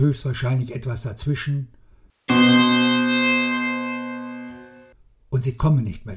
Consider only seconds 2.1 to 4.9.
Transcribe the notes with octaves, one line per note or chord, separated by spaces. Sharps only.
B2 C5